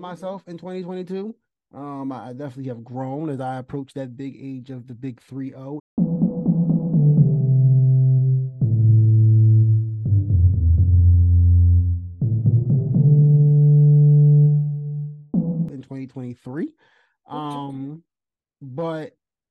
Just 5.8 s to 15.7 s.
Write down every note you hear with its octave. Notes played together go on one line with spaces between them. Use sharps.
E3
E3
E3
E3
D3
C3
A2
G2
F2
E2
F2
A2
A#2
C3
D3
E3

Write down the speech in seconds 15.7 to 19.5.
in 2023. Um, but